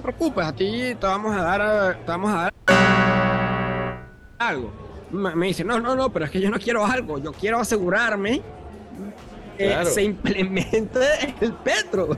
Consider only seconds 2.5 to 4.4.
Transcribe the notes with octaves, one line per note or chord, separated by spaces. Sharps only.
B1 G3 C#5 F#6